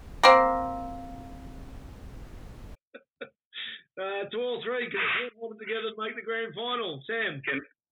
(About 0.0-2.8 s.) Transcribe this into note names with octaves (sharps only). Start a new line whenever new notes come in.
A#3 C4